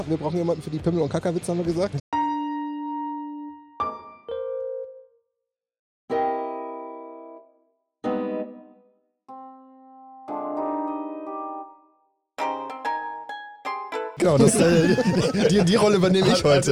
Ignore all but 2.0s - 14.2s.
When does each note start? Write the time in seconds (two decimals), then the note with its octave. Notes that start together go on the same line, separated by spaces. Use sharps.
2.13 D4 A#5
3.80 D6
4.29 A#4 C5
6.10 C4 E4 G4 A#4 D#5
8.04 G3 G#3 B3 C4 D#4
9.28 C4
10.28 D3 F3 G#3 C4
10.56 D4 D#4 G4 B4
10.87 D#5
11.27 G4
12.38 C#3 D#4 G4 C5
12.70 C4
12.85 D#3 D#4 G#5
13.29 G#5
13.65 G4 G#4 C6
13.92 E4 A4 B4